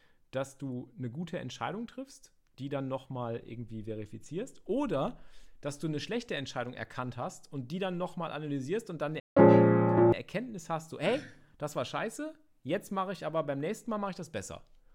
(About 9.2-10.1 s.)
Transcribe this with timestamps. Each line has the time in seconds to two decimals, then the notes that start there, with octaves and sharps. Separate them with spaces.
9.36 A#2 F3 G#3 C#4
9.97 A#2